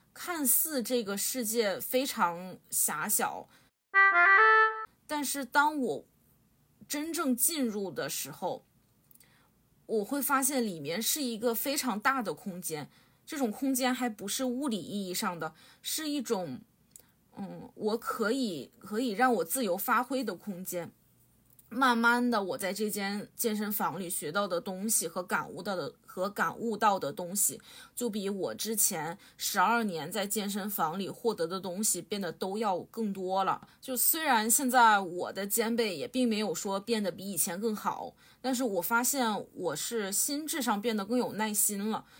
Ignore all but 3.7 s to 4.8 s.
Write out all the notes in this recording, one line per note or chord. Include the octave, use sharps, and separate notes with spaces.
G4
F4
G4
A4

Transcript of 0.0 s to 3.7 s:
看似这个世界非常狭小，